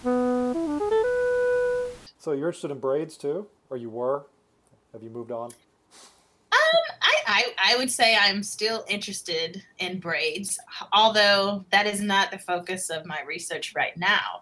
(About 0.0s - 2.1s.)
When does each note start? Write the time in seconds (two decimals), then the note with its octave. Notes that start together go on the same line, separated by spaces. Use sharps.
0.05 B3
0.54 E4
0.67 D4
0.80 G#4
0.91 A4
1.03 B4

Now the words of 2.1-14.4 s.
So you're interested in braids too, or you were? Have you moved on? Um, I, I, I would say I'm still interested in braids, although that is not the focus of my research right now.